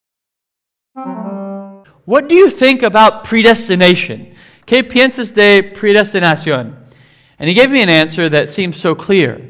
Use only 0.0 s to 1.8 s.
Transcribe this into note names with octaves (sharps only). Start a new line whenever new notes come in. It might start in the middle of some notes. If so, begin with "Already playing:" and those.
C4
F#3
A3
G3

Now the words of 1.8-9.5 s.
what do you think about predestination? ¿Qué piensas de predestinación? And he gave me an answer that seemed so clear.